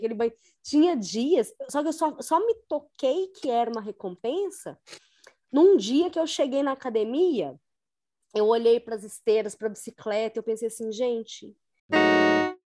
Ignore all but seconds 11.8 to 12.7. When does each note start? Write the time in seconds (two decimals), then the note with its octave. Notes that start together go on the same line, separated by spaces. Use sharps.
11.91 G#2 F#3 A3 D#4 F#4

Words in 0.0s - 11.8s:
Aquele banho. Tinha dias, só que eu só, só me toquei que era uma recompensa num dia que eu cheguei na academia eu olhei para as esteiras, para a bicicleta, eu pensei assim, gente,